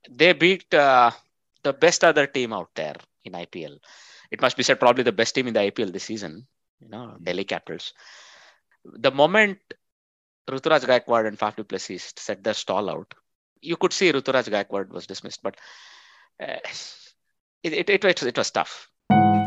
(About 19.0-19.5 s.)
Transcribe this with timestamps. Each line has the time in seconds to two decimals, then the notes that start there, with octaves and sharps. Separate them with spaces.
19.10 G#2 E3 F#5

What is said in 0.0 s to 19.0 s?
they beat uh, the best other team out there in IPL. It must be said, probably the best team in the IPL this season, you know, Delhi Capitals. The moment Ruturaj Gaikwad and Faf du Plessis set their stall out, you could see Ruturaj Gaikwad was dismissed, but uh, it, it, it, was, it was tough.